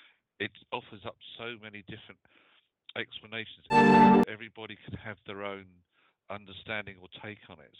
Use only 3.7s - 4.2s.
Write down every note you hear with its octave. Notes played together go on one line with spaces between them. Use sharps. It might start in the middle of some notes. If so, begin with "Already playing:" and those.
Already playing: D3 G3 A#3 A5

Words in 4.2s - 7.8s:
Everybody can have their own understanding or take on it.